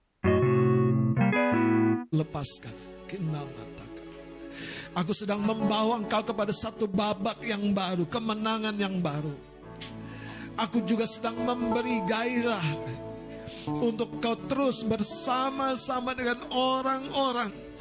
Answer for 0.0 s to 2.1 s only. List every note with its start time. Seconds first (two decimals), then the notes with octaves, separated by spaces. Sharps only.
0.24 F#2 A2 F#4 D#5
0.42 A2 C3
1.17 C3 G3 A#3
1.32 B3 G#4 D5
1.52 A2 E4 F#4